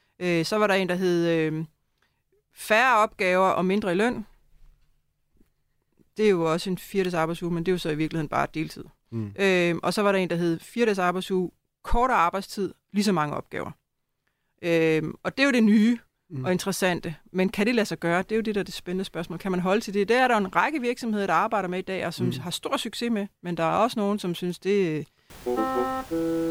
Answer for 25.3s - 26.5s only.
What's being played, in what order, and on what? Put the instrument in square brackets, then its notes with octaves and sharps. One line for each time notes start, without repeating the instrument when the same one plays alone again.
[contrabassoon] B2
[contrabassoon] A2 [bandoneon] C4
[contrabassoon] B2
E3